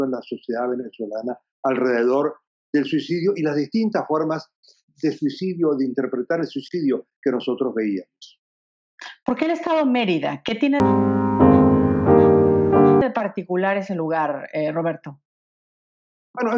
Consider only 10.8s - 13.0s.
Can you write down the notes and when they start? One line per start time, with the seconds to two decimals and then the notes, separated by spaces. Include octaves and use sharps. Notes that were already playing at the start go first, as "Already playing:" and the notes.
Already playing: G#2 G3 C4
11.40 G1 F2 D#3 G#3 C4
12.06 G2 D#3 A#3 D#4 G4
12.73 D3 G3 A#3 D4 G4